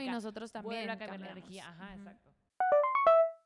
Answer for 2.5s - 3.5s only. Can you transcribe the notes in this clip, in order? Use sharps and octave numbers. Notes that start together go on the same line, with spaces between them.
F#5
D5
C6
C#6
E5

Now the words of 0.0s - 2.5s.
y nosotros también Vuelve a cambiar la energía. Ajá, exacto.